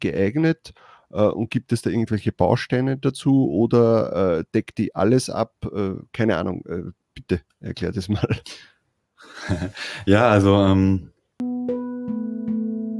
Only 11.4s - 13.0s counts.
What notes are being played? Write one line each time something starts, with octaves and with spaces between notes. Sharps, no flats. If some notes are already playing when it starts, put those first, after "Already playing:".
Already playing: B3
B4
A3
A3